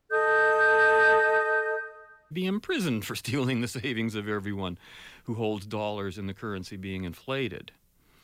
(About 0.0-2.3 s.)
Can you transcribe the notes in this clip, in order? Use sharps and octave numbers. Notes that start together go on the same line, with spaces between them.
A4 D#5 D#6 G6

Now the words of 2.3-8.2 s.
be imprisoned for stealing the savings of everyone who holds dollars in the currency being inflated.